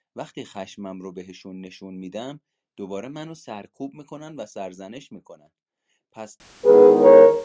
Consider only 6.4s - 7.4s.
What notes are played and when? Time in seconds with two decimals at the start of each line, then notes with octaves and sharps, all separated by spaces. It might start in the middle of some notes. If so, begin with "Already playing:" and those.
6.64 E2 D#3 G#3 B3 G#4 B4
7.00 A#4 C#5